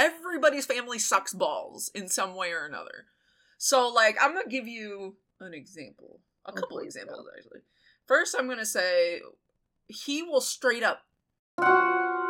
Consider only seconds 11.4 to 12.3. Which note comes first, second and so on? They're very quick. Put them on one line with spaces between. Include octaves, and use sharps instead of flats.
F4 F#5 F#4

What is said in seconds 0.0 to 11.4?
Everybody's family sucks balls in some way or another. So like I'm gonna give you an example a oh, couple examples actually. First, I'm gonna say he will straight up